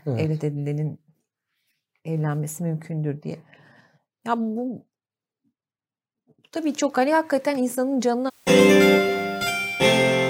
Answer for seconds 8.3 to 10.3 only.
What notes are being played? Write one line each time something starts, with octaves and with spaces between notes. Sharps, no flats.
G2 F3 C4 B4
C5
D5
F5
F5
G5
C3 F3 A3 C4